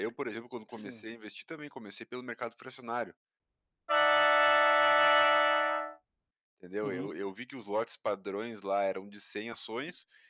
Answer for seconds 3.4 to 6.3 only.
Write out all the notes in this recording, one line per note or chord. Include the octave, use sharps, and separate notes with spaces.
D#4 D5 E5 F#5 A5